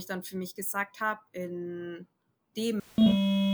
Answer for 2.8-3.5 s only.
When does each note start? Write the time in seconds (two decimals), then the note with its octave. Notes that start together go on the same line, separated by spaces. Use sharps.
2.98 A3
3.06 G3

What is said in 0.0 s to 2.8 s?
dann für mich gesagt habe, in dem